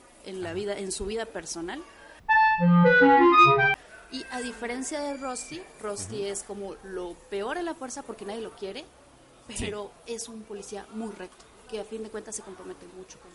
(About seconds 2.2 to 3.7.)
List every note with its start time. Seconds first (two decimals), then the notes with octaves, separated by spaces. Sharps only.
2.29 A5
2.59 F3
2.84 B4
3.01 C#4
3.18 F4
3.32 D#6
3.45 C#3
3.58 G5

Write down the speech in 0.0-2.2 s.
en la vida, en su vida personal.